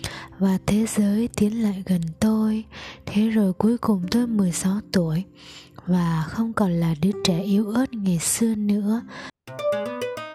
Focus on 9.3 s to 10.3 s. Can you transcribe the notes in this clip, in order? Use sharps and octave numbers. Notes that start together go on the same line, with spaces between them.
C3
D5
G#3
B3
B4
D#4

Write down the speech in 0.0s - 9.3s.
Và thế giới tiến lại gần tôi. Thế rồi cuối cùng tôi 16 tuổi. Và không còn là đứa trẻ yếu ớt ngày xưa nữa